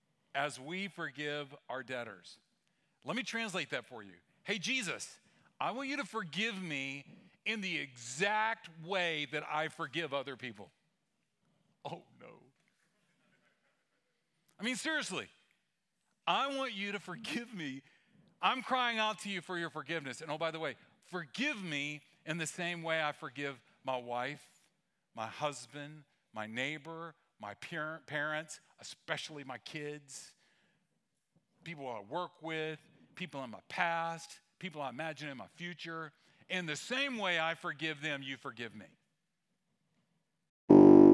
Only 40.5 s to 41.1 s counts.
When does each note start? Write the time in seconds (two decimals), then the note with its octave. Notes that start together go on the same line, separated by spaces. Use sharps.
40.69 G1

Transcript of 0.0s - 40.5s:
as we forgive our debtors. Let me translate that for you. Hey, Jesus, I want you to forgive me in the exact way that I forgive other people. Oh, no. I mean, seriously, I want you to forgive me. I'm crying out to you for your forgiveness. And oh, by the way, forgive me in the same way I forgive my wife, my husband, my neighbor, my parent, parents, especially my kids, people I work with, people in my past, people I imagine in my future. In the same way I forgive them, you forgive me.